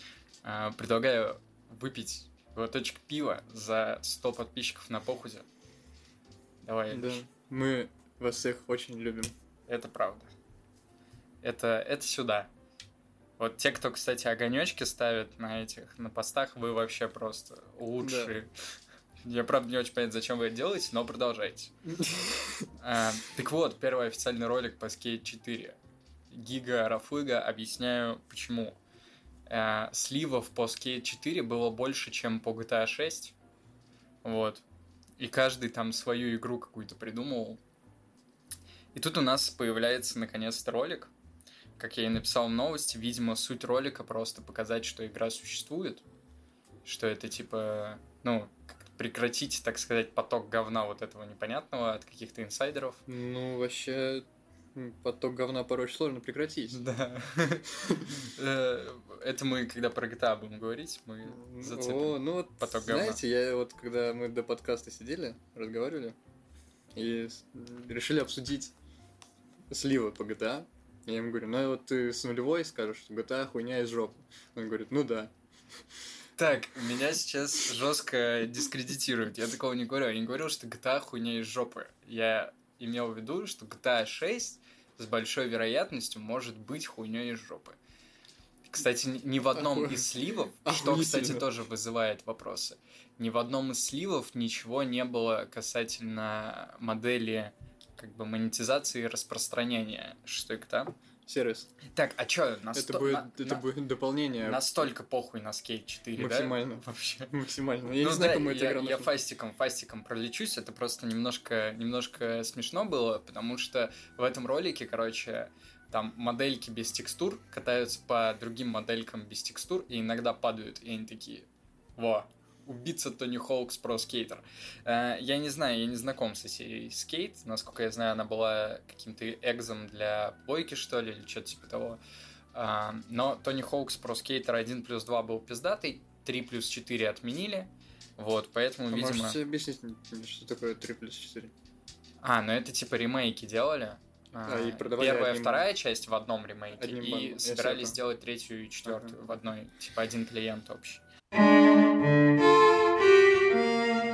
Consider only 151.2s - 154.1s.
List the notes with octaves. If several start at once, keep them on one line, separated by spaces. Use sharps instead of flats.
G#3 D4
D3
F4 A4
F#4 G4
A#3 F5